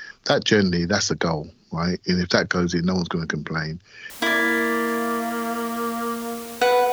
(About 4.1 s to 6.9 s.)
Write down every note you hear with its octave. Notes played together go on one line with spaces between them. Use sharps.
A#3 E4 D5
B4 F#5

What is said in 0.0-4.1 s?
That generally, that's a goal, right? And if that goes in, no one's going to complain.